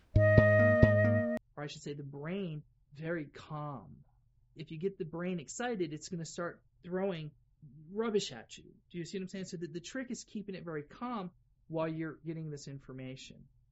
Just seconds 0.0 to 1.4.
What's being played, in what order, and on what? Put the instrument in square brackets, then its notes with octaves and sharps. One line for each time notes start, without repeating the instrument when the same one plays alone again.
[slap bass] G#2 [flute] D#5
[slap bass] G#2
A#3
G#2
A#3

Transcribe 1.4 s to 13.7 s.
or I should say the brain, very calm. If you get the brain excited, it's going to start throwing rubbish at you. Do you see what I'm saying? So the, the trick is keeping it very calm while you're getting this information.